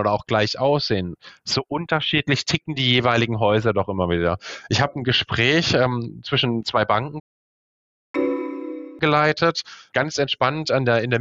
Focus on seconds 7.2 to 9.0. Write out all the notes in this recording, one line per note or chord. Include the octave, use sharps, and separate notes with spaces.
C#4 D#4 F4 F#4 B4 C#5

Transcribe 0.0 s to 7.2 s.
oder auch gleich aussehen, so unterschiedlich ticken die jeweiligen Häuser doch immer wieder. Ich habe ein Gespräch ähm, zwischen zwei Banken